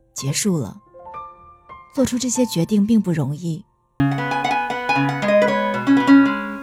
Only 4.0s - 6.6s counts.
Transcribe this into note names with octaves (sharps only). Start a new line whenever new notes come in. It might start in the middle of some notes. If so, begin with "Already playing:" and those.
Already playing: C#3
F#5
B3
G#5
B3 F#5
G#5
B3 F#5
G#5
C#3
F#5
G#3
D#5
B4
B3 C#5
B2
C#4
B2 B3
C#4
G#3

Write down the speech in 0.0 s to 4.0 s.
结束了。做出这些决定并不容易，